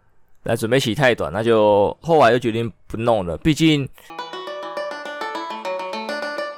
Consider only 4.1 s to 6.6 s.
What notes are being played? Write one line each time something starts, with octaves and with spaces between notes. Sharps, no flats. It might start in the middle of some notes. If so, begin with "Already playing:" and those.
Already playing: E3
B4
F#4
D5
E3
D5
D4
D4
A4
E4
A3
F#3
F#3
A3
D4
D4
D5